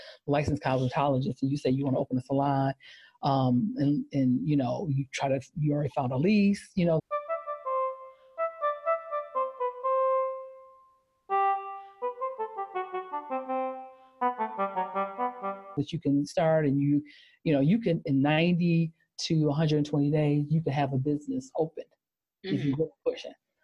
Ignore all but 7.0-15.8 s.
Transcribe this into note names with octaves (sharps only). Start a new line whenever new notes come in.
D5
E5
D5
C5
E5
D5
E5
D5
C5
B4
C5
G4
B4
C5
A4
G4
F#4
F#4
D4
C4
C4
B3
A3
G3
F#3
G3
B3
G3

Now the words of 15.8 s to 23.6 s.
that you can start, and you you know, you can in 90 to 120 days, you can have a business open mm-hmm. if you really pushing.